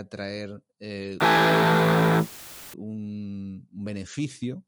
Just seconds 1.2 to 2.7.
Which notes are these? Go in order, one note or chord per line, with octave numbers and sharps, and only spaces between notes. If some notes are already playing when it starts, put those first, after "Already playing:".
A2 E3 G4 A4 B4 G#5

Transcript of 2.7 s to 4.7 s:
un beneficio,